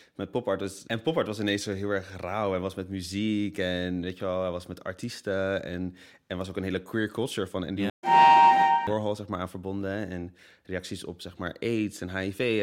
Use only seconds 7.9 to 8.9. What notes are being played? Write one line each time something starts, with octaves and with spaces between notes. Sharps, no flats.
G5 A#5